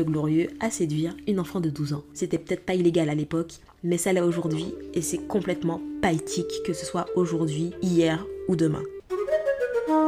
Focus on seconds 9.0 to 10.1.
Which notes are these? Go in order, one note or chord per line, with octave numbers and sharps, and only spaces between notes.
F#4
G#4
C#5
D#5
C#5
B4
A#4
D#4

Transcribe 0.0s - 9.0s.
glorieux à séduire une enfant de 12 ans. C'était peut-être pas illégal à l'époque, mais ça l'est aujourd'hui, et c'est complètement pas éthique que ce soit aujourd'hui, hier ou demain.